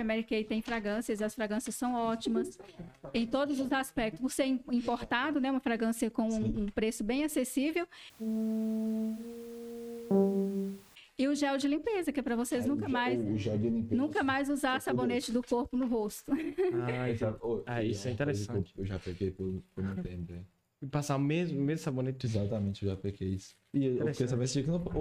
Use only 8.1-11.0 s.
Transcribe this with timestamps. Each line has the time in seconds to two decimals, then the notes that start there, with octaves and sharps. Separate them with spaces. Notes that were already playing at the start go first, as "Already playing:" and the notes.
8.21 A3
9.18 A#3
10.11 G3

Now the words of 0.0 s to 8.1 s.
A Mary Kay tem fragrâncias e as fragrâncias são ótimas em todos os aspectos. Por ser im- importado, né, uma fragrância com um, um preço bem acessível